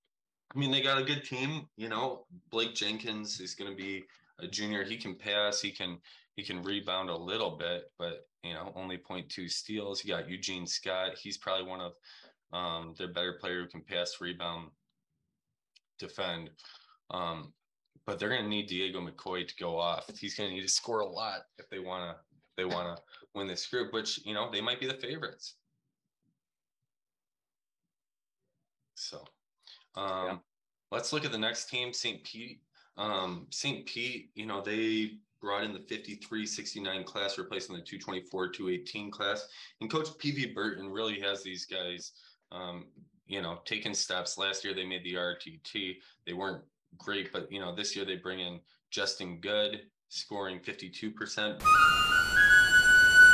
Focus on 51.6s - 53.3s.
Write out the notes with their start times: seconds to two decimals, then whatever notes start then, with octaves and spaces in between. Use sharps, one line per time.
51.65 D#6
51.75 F#6
51.78 F6
52.12 F#6
52.36 G#6
52.49 F#6